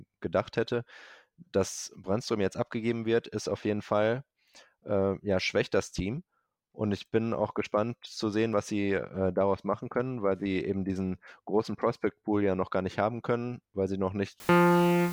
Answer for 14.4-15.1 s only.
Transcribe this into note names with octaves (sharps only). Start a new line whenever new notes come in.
F3